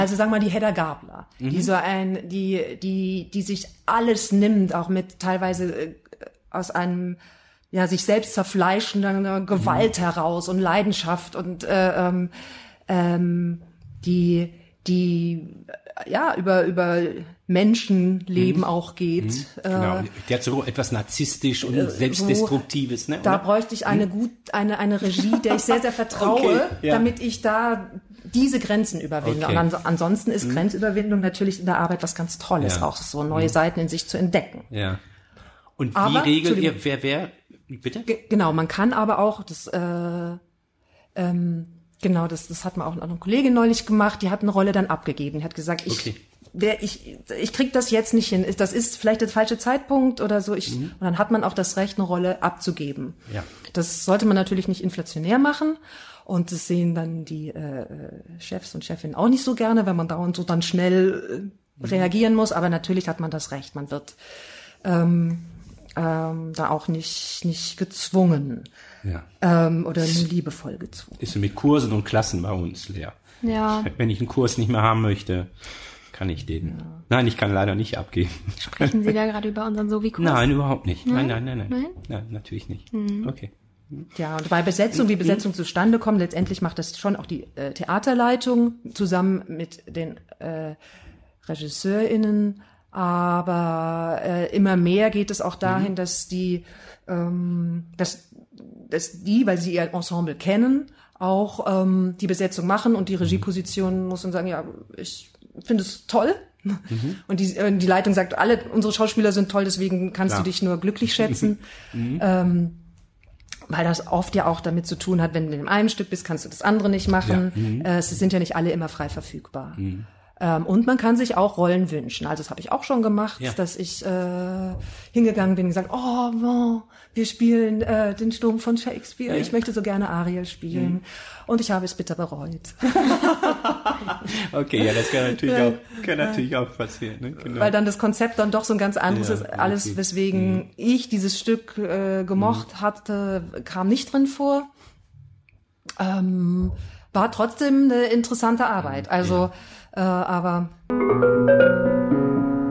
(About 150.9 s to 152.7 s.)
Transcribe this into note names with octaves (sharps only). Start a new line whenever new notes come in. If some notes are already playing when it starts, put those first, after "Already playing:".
Already playing: G#3 B3
G4
B2 G#4
B4
B2
C#5
F#3 C5
B3
C#3
C#3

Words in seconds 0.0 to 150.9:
Also sagen wir mal die Hedda Gabler, die so ein, die, die, die sich alles nimmt, auch mit teilweise äh, aus einem ja sich selbst zerfleischender Gewalt heraus und Leidenschaft und äh, ähm, ähm, die die äh, ja über über Menschenleben auch geht. genau, Äh, der hat so etwas narzisstisch und selbstdestruktives, ne? da oder? bräuchte ich eine gut eine eine Regie, der ich sehr sehr vertraue, Okay, ja. damit ich da diese Grenzen überwinde. Okay. Mhm. Und ans ansonsten ist Grenzüberwindung natürlich in der Arbeit was ganz Tolles, Ja. auch so neue Seiten in sich zu entdecken. Ja. Und wie Aber, regelt ihr, wer, wer, bitte? Ge- Genau, man kann aber auch das, äh, ähm, genau, das, das hat man auch eine Kollegin neulich gemacht, die hat eine Rolle dann abgegeben, die hat gesagt, ich, Okay. wer, ich, ich krieg das jetzt nicht hin, das ist vielleicht der falsche Zeitpunkt oder so, ich, und dann hat man auch das Recht, eine Rolle abzugeben. Mhm. Ja. Das sollte man natürlich nicht inflationär machen. Und das sehen dann die äh, Chefs und Chefinnen auch nicht so gerne, wenn man dauernd so dann schnell äh, reagieren muss. Aber natürlich hat man das Recht. Man wird ähm, ähm, da auch nicht, nicht gezwungen Ja. ähm, oder nur liebevoll gezwungen. Ist so mit Kursen und Klassen bei uns leer. Ja. Wenn ich einen Kurs nicht mehr haben möchte, kann ich den. Nein, ich kann leider nicht abgeben. Sprechen Sie da gerade über unseren Sovi-Kurs? Nein, überhaupt nicht. Nein, nein, nein, nein. Nein? Nein, natürlich nicht. Okay. Ja, und bei Besetzung, wie Besetzung zustande kommt, letztendlich macht das schon auch die äh, Theaterleitung zusammen mit den äh, RegisseurInnen. Aber äh, immer mehr geht es auch dahin, dass die, ähm, dass, dass die, weil sie ihr Ensemble kennen, auch ähm, die Besetzung machen und die Regieposition muss und sagen, ja, ich finde es toll. Und die, äh, die Leitung sagt, alle unsere Schauspieler sind toll, deswegen kannst Klar. du dich nur glücklich schätzen. ähm, weil das oft ja auch damit zu tun hat, wenn du in einem Stück bist, kannst du das andere nicht machen. Äh, es sind ja nicht alle immer frei verfügbar. Ähm, und man kann sich auch Rollen wünschen. Also das habe ich auch schon gemacht, Ja. dass ich äh, hingegangen bin und gesagt, oh, wow, wir spielen äh, den Sturm von Shakespeare. Ich möchte so gerne Ariel spielen. Und ich habe es bitter bereut. Okay, ja, das kann natürlich auch, kann natürlich auch passieren. Ne? Genau. weil dann das Konzept dann doch so ein ganz anderes Ja, ist. Alles, okay. weswegen ich dieses Stück äh, gemocht hatte, kam nicht drin vor. Ähm, war trotzdem eine interessante Arbeit. Also, äh, aber